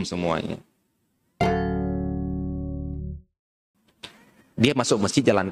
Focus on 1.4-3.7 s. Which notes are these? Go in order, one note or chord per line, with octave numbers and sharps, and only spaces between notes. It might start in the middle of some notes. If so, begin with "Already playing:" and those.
D1 F#2 F#3 A4 F5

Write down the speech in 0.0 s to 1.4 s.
semuanya.